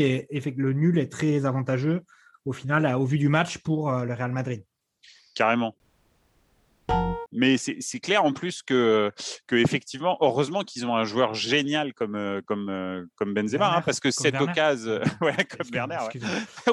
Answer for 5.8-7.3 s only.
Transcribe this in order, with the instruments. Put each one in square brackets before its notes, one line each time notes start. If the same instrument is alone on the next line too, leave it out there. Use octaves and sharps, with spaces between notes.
[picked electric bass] F#1 F3 [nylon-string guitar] A#4 [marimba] F#5 A5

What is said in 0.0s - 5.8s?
Et, et fait que le nul est très avantageux au final, au vu du match pour euh, le Real Madrid carrément.